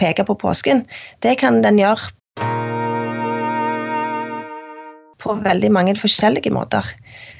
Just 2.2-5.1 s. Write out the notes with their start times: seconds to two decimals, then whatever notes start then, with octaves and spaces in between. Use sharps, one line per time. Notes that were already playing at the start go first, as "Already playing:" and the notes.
2.37 A#2 C#3 D#4 A#4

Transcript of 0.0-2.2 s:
peke på påsken. Det kan den gjøre